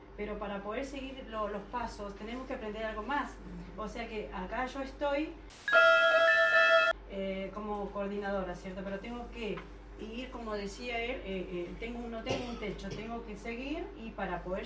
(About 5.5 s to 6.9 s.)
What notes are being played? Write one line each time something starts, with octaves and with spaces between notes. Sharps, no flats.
G#6
E5 F6
E5
A6
E5 A6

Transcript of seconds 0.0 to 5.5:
pero para poder seguir lo- los pasos tenemos que aprender algo más. O sea que acá yo estoy